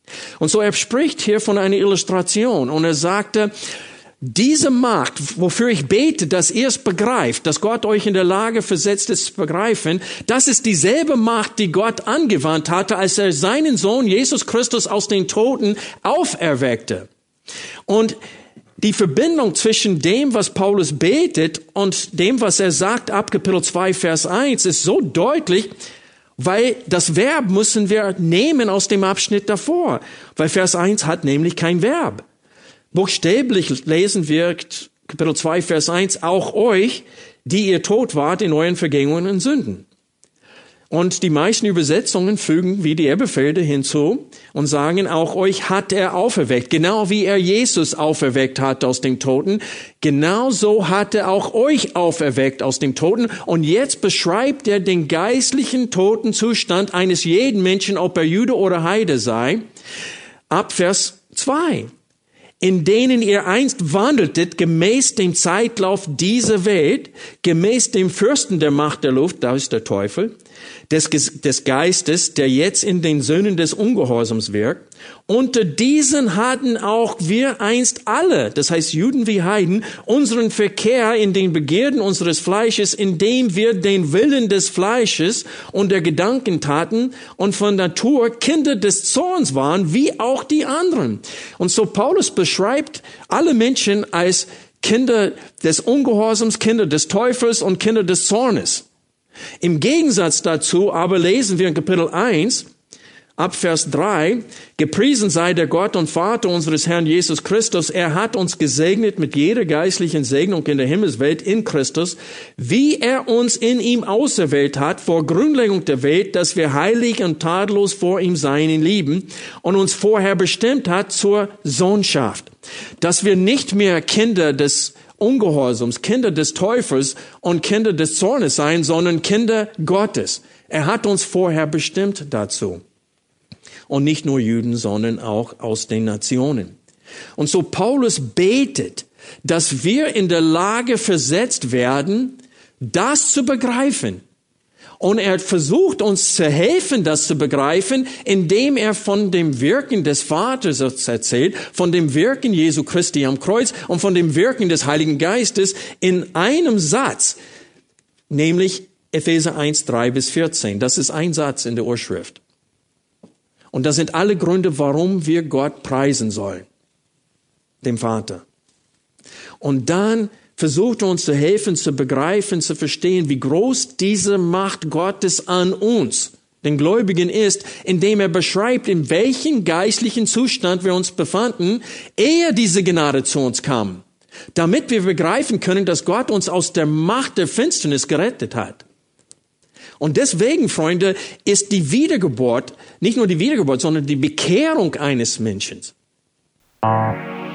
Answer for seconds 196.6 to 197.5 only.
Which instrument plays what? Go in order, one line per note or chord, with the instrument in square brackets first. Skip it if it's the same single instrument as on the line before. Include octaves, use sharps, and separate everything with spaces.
[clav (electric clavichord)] A2 [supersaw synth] D#3 F#3 A#3 C#4